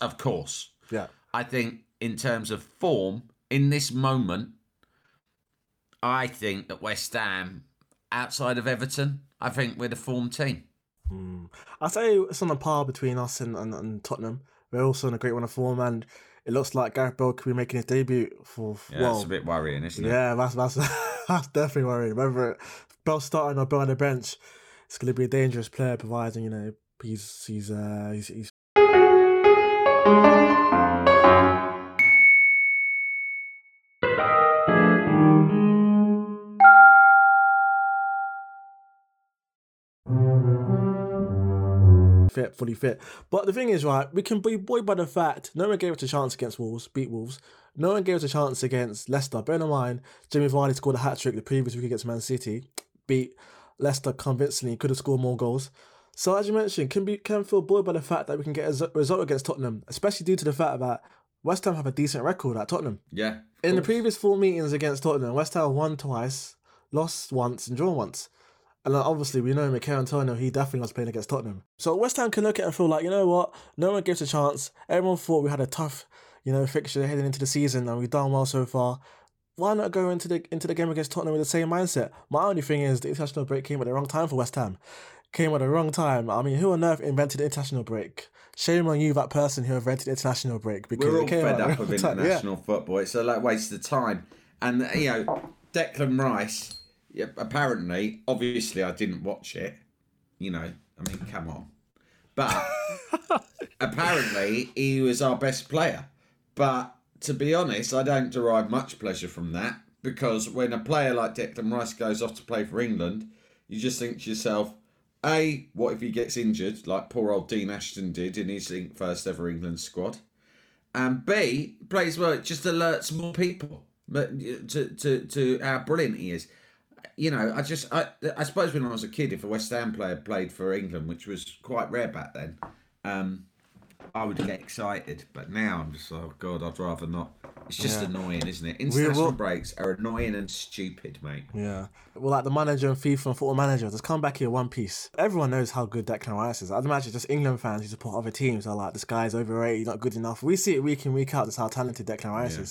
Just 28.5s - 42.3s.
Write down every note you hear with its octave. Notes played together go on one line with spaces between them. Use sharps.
G#4
F#4
G#4
C#5
G#3
D4
C6
F2
C#5
F#2
C#7
B4 C5
A#4 D#5 G5 D#6 E6
F3 A3 D4 G#4 B4
D#3 G3
G#3
G5 F6
C3
B2
G3
G2
F#2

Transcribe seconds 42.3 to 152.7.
fit, fully fit. But the thing is, right, we can be buoyed by the fact no one gave us a chance against Wolves, beat Wolves. No one gave us a chance against Leicester. Bear in mind, Jamie Vardy scored a hat trick the previous week against Man City, beat Leicester convincingly, could have scored more goals. So as you mentioned, can be can feel buoyed by the fact that we can get a result against Tottenham, especially due to the fact that West Ham have a decent record at Tottenham. Yeah. In the previous four meetings against Tottenham, West Ham won twice, lost once, and drawn once. And obviously, we know Michail Antonio, he definitely was playing against Tottenham. So West Ham can look at it and feel like, you know what? No one gives a chance. Everyone thought we had a tough, you know, fixture heading into the season and we've done well so far. Why not go into the into the game against Tottenham with the same mindset? My only thing is the international break came at the wrong time for West Ham. Came at the wrong time. I mean, who on earth invented international break? Shame on you, that person who invented international break. Because We're all fed up of wrong time. Yeah. international football. It's a like waste of time. And you know, Declan Rice. Yeah, apparently, obviously, I didn't watch it. You know, I mean, come on. But apparently, he was our best player. But to be honest, I don't derive much pleasure from that because when a player like Declan Rice goes off to play for England, you just think to yourself, A, what if he gets injured, like poor old Dean Ashton did in his first ever England squad? And B, plays well, it just alerts more people but to, to, to how brilliant he is. You know, I just, I, I suppose when I was a kid, if a West Ham player played for England, which was quite rare back then, um, I would get excited. But now I'm just, oh God, I'd rather not. It's just Yeah. annoying, isn't it? International will- breaks are annoying and stupid, mate. Yeah. Well, like the manager and FIFA and football manager, just come back here one piece. Everyone knows how good Declan Rice is. I'd imagine just England fans who support other teams are like, this guy's overrated, he's not good enough. We see it week in, week out, just how talented Declan Rice is.